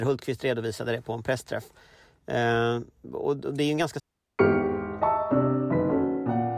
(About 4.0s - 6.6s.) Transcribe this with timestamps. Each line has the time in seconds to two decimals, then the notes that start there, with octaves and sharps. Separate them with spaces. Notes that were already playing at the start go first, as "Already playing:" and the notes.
4.39 G#1 E2 G4 C#6 F6 C#7
5.01 D#5 E5 A5 C#6 E6
5.31 C3 D4 E6
5.70 F#1 D#3 B4 B6
5.90 C#4 F#4 A4
6.26 A#2 F#5